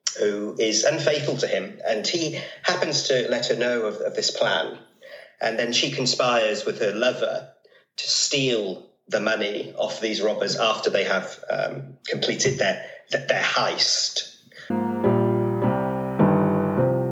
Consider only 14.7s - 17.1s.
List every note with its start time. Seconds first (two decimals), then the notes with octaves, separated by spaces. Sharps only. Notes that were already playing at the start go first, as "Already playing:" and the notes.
Already playing: G#2 F3 A#3
15.04 A#1 A#2 G3
15.62 C2 C3 G3
16.19 G1 G2 D#3 G3
16.77 C2 C3 F3 C4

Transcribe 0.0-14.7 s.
who is unfaithful to him, and he happens to let her know of, of this plan. And then she conspires with her lover to steal the money off these robbers after they have um, completed their their heist.